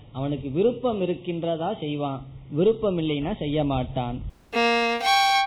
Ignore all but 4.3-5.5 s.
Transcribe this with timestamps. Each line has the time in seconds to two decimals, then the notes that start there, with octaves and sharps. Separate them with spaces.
4.54 A#3
5.02 G5 C#6